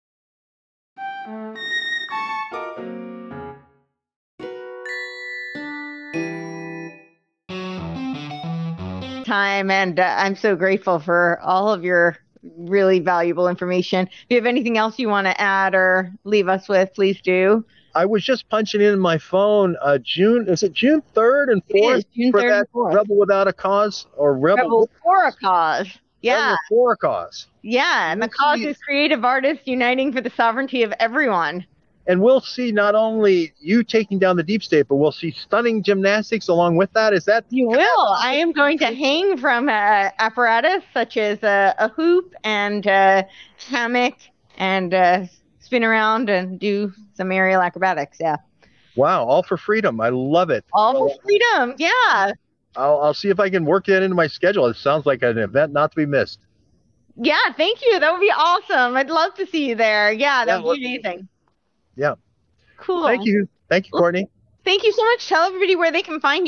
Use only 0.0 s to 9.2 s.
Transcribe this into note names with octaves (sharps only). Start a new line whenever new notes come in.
G5
A3
A#6
A5 C#6
F4 F#4 A4 A#4 D#5 D6
F#3 A#3 C4
E2 C#3
F#4 A#4 B4
A6 B6
D4
E3 G3 D#7
F#3
E2
C4
D3
F#5
E3
F#2
C4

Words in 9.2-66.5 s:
time, and uh, I'm so grateful for all of your really valuable information. If you have anything else you want to add or leave us with, please do. I was just punching in my phone. Uh, June is it June third and fourth for that Rebel Without a Cause or Rebel, Rebel for a Cause? Yeah, Rebel for a cause. Yeah, and the cause is creative artists uniting for the sovereignty of everyone and we'll see not only you taking down the deep state, but we'll see stunning gymnastics along with that. Is that you will? I am going to hang from uh, apparatus such as uh, a hoop and a hammock and uh, spin around and do some aerial acrobatics. Yeah. Wow! All for freedom. I love it. All for freedom. Yeah. I'll, I'll see if I can work that into my schedule. It sounds like an event not to be missed. Yeah, thank you. That would be awesome. I'd love to see you there. Yeah, that yeah, would be amazing. Yeah. Cool. Thank you. Thank you, Courtenay. Thank you so much. Tell everybody where they can find